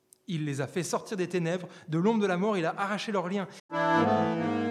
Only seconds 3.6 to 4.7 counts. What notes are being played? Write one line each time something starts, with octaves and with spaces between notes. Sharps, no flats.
E3 D4 E4
G#2 A#3
A3 B3
E3
G#2 A#3